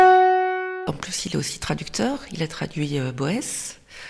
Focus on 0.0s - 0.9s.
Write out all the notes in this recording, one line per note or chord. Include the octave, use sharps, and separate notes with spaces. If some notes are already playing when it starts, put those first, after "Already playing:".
Already playing: F#4